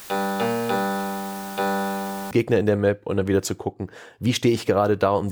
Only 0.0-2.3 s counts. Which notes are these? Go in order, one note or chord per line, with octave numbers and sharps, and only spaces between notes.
G2
A#2
G2
G2